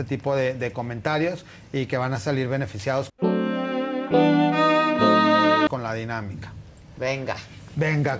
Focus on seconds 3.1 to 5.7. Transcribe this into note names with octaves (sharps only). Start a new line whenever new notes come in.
F#3 A3 C4 D4
E3 G3 B3 D4
D#4
A2 F#3 A3 C4 D#4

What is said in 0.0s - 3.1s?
tipo de, de comentarios y que van a salir beneficiados